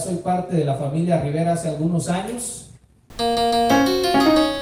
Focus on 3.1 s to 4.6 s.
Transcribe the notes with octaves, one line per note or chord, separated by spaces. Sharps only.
A#3
A#3
A#3
C#4 C5
F#4
F4
C#4
G#4
D#4
C#4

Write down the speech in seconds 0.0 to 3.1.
soy parte de la familia Rivera hace algunos años.